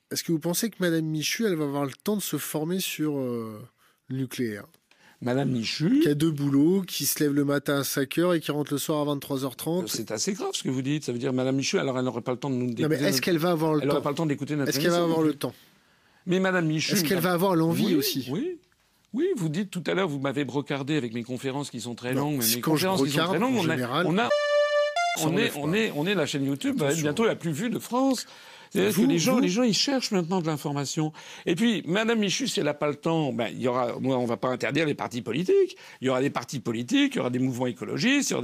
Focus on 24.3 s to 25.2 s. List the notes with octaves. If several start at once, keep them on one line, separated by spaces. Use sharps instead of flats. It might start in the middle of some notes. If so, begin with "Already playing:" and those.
Already playing: D5
F5